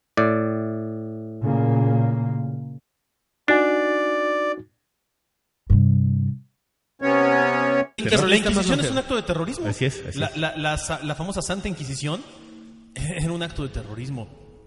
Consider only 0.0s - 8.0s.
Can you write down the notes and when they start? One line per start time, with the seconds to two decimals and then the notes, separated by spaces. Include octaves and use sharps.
0.17 A2 D5
1.42 A#2 C#3 A#3
3.48 D4 D#4 F#4 D5 G#5
5.70 G2 C3
7.02 C3 B3 C#4 C#5